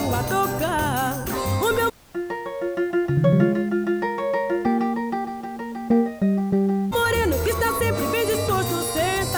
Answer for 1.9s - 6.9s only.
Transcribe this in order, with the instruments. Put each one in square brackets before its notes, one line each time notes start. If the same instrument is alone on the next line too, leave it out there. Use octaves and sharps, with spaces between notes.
[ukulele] F4
A#4
C#5
F4
F4
F4
[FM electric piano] C#3 [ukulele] F4
[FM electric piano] D#3
[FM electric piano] F3 [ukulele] C#5
[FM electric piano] G3
[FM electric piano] G#3 [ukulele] F4
[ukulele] F4
F4
F4
A#4
C#5
A#4
F4
[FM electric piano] A#3 [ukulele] G4
[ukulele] G4
A#4
G4
G4
G4
A#4
G4
[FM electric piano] A#3 [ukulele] G4
[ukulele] D#5
[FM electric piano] G3 [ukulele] D#5
[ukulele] G4
[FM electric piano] G3 [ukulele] G4
[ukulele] G4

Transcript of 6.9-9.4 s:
moreno, que está sempre bem disposto, senta